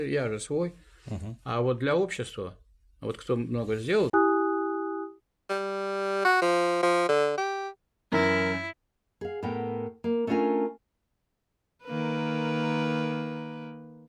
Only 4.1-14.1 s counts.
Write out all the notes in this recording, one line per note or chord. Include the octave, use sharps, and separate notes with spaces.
E4 G4 G#5 D#6 F#6
G3
F#4
F3
F3
D3
G4
F#2 E3 E4 A#4
G#4 F5
A2 B3 A#4 G5
A#3
A3 C#4 D4 F4 A#4 G#5
D#3 A#3 B4